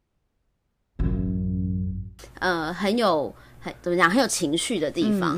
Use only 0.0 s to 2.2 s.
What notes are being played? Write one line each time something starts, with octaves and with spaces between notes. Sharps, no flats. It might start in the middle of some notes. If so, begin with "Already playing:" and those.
A1 F#2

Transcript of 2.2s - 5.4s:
呃很有很怎么讲很有情绪的地方。